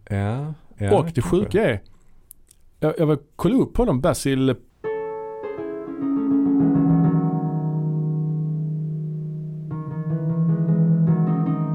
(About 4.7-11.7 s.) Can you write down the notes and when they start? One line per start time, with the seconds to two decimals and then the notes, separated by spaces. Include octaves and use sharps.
4.84 A4 C#5
5.43 G#4 C5
5.57 E4 G#4
5.87 C#4 E4
6.01 C4 D#4
6.16 A3 C#4
6.31 A3 C#4
6.45 F#3 A3
6.59 E3 G#3
6.74 D#3 F#3
6.89 D#3
7.03 D#3 F#3
9.71 D#3
9.90 D#3
10.10 E3
10.29 D#3
10.48 E3 G#3
10.68 G#3 C4
10.88 E3
11.07 D#3 F#3
11.26 C4 D#4
11.45 C4 D#4